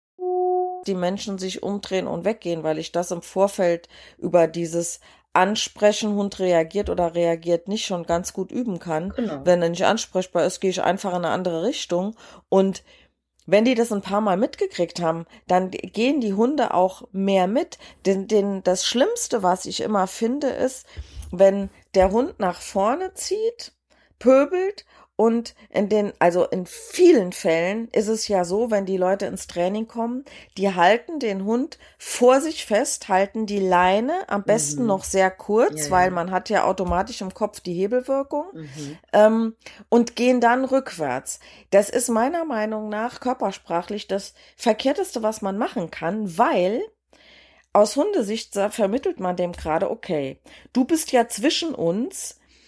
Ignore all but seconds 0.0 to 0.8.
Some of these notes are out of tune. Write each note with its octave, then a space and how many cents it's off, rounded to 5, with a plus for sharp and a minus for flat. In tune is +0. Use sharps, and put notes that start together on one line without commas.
F#4 -30